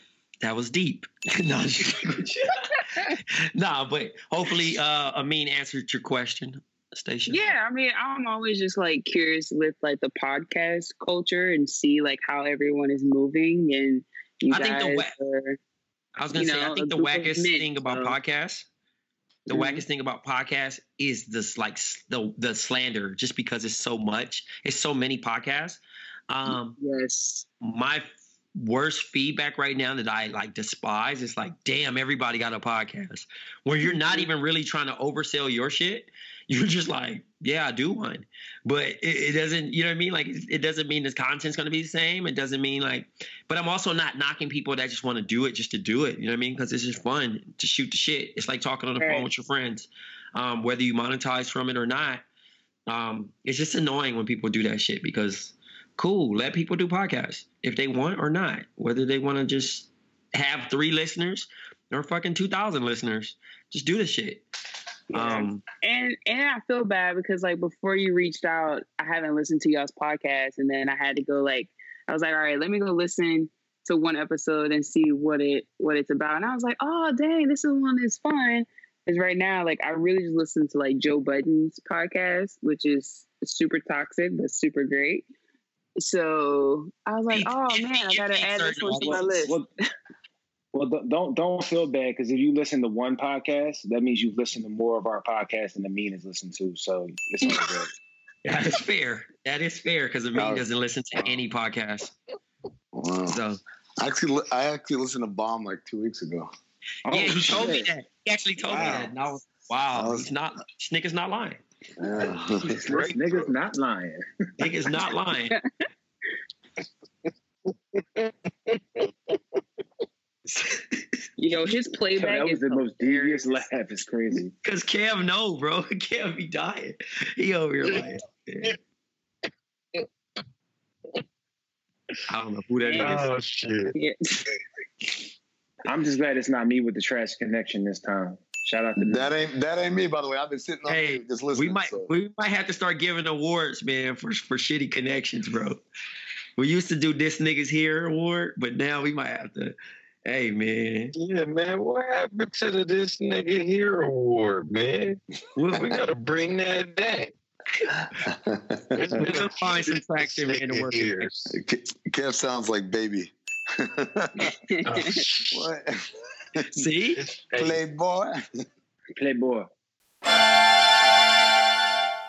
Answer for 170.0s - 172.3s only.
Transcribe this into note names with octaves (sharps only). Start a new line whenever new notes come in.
A3 F5 G5 F#6 A6